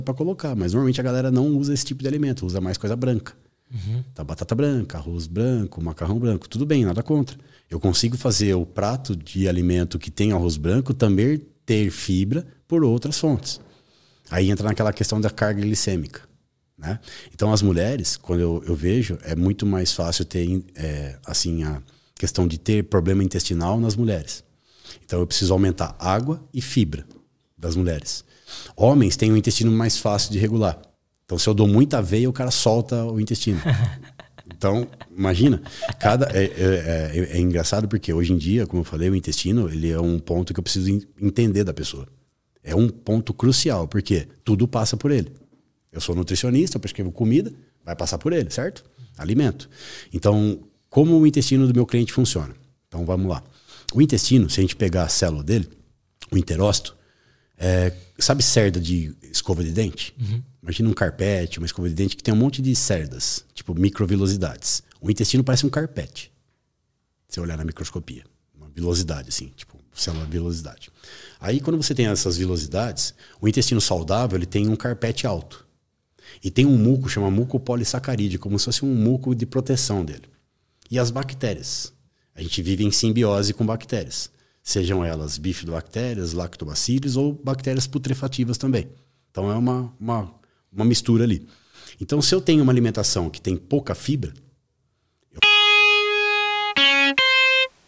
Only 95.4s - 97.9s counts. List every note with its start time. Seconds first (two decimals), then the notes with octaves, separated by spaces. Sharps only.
95.43 G#4
96.77 C#4
97.19 C5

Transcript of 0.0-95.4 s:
para colocar. Mas normalmente a galera não usa esse tipo de alimento, usa mais coisa branca. Uhum. Tá, batata branca, arroz branco, macarrão branco, tudo bem, nada contra. Eu consigo fazer o prato de alimento que tem arroz branco também ter fibra por outras fontes. Aí entra naquela questão da carga glicêmica. Né? Então, as mulheres, quando eu, eu vejo, é muito mais fácil ter é, assim a questão de ter problema intestinal nas mulheres. Então, eu preciso aumentar água e fibra das mulheres. Homens têm o intestino mais fácil de regular. Então, se eu dou muita aveia, o cara solta o intestino. Então, imagina, cada é, é, é, é, engraçado porque hoje em dia, como eu falei, o intestino ele é um ponto que eu preciso entender da pessoa. É um ponto crucial, porque tudo passa por ele. Eu sou nutricionista, eu prescrevo comida, vai passar por ele, certo? Alimento. Então, como o intestino do meu cliente funciona? Então, vamos lá. O intestino, se a gente pegar a célula dele, o enterócito, é, sabe cerda de escova de dente? Uhum. Imagina um carpete, uma escova de dente que tem um monte de cerdas, tipo microvilosidades. O intestino parece um carpete. Se olhar na microscopia. Uma vilosidade, assim, tipo, célula vilosidade. Aí, quando você tem essas vilosidades, o intestino saudável ele tem um carpete alto. E tem um muco, chama muco polissacarídeo, como se fosse um muco de proteção dele. E as bactérias. A gente vive em simbiose com bactérias sejam elas bifidobactérias, lactobacillus ou bactérias putrefativas também. Então é uma, uma, uma mistura ali. Então, se eu tenho uma alimentação que tem pouca fibra, eu